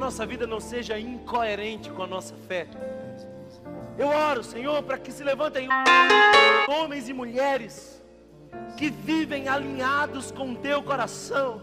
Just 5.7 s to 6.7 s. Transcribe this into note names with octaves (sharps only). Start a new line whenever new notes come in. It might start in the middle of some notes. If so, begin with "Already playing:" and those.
Already playing: C4
F4 C5
G#4
A3 C#5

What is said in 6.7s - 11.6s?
homens e mulheres que vivem alinhados com o teu coração.